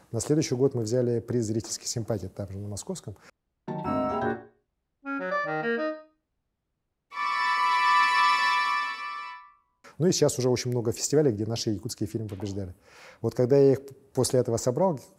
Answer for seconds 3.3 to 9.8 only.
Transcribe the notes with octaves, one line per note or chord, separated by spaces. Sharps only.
D#3 F#3 A5
G#1 D2 C4 D#5 E5 F#5 A#5 E6
D#2 G#4 E5 F5 G5 B5
A#2 D4 F#4 G#4 G6
C#4
F#3
D5
D#3
A#3
D#4
B5 C#6 D6 E6 A6